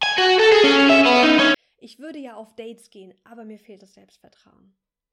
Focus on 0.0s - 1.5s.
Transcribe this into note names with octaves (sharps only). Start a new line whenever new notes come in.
G#5
F#4
A4
G#4
C#4
E5
B3
D#4
C#4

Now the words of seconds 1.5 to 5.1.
Ich würde ja auf Dates gehen, aber mir fehlt das Selbstvertrauen.